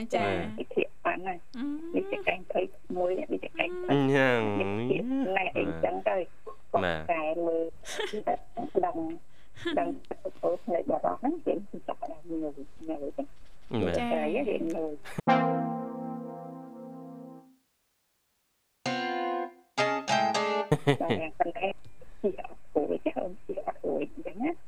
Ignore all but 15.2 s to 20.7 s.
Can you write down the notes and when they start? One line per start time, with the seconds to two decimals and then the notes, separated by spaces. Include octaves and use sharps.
15.27 E3 A#3 C4
18.86 B3 C4 F4
19.78 C#4 G#4 D#5 A5
20.08 A2 G#3 E5 G5
20.34 G#3 A3 D4